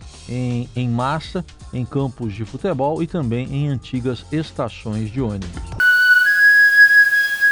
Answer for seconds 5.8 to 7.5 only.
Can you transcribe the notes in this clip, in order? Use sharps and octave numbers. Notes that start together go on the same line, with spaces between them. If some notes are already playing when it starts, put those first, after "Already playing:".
Already playing: F#6
G#6
G#6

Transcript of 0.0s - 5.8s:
em, em massa em campos de futebol e também em antigas estações de ônibus.